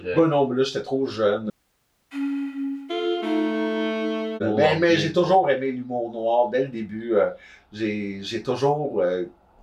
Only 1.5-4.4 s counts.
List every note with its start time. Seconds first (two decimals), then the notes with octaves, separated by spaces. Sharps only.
2.13 C#4
2.90 F4 A4
3.22 A3 D#4